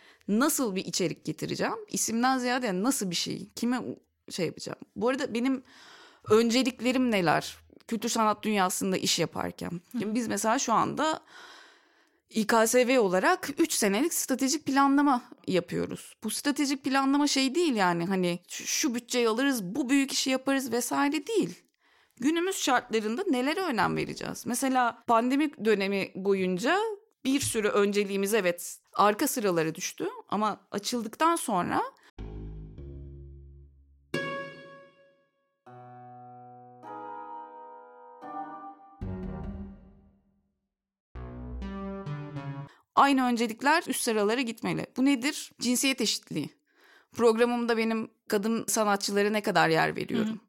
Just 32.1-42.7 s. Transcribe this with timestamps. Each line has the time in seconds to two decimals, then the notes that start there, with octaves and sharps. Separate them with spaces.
32.19 G#1
32.78 C#2
34.14 C#5
35.66 B2
36.83 D#4 G#4 A#4 B4
38.21 D#3 B3 D4 G4
39.01 F#2
39.23 D#2
39.43 G3
41.15 B1
41.62 G3
42.06 D3
42.36 C#3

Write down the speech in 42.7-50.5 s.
aynı öncelikler üst sıralara gitmeli. Bu nedir? Cinsiyet eşitliği. Programımda benim kadın sanatçılara ne kadar yer veriyorum.